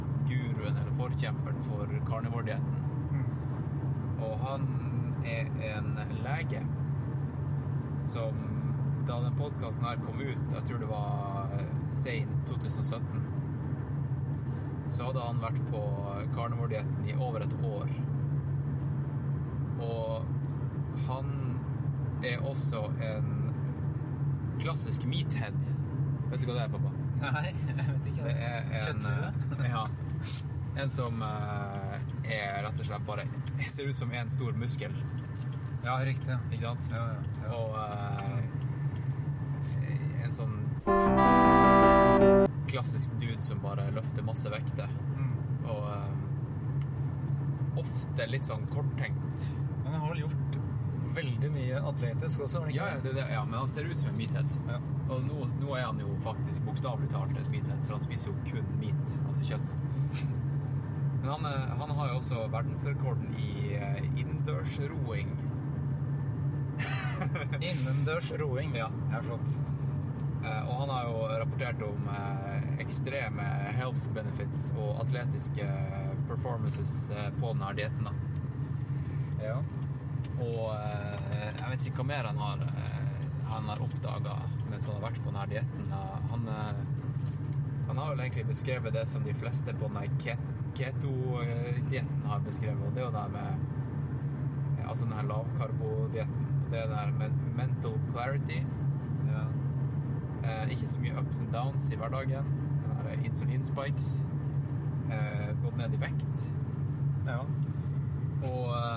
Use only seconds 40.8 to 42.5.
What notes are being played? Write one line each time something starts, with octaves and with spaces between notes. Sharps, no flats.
G3 F4
C2
E4 G4
B3
C2
G3
G3
B2
G3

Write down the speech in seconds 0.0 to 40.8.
guruen eller forkjemperen for carnivore-dietten. Mm. Og han er en lege som Da den podkasten her kom ut, jeg tror det var sein 2017, så hadde han vært på carnivore-dietten i over et år. Og han er også en klassisk meathead. Vet du hva det er, pappa? Nei, jeg vet ikke. Det er en eh, Ja. En som eh, er rett og slett bare ser ut som en stor muskel, Ja, riktig. Ikke sant? Ja, ja, ja. Og uh, en sånn